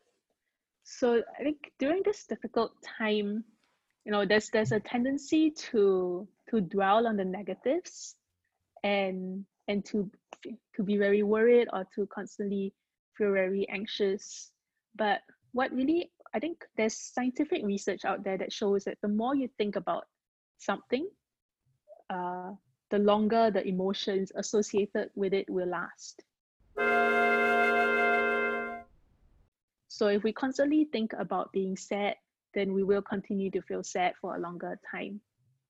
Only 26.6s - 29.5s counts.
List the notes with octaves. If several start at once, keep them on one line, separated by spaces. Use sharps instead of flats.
D#2 A#3 G#4 C5 F5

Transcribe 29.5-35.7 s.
So if we constantly think about being sad then we will continue to feel sad for a longer time.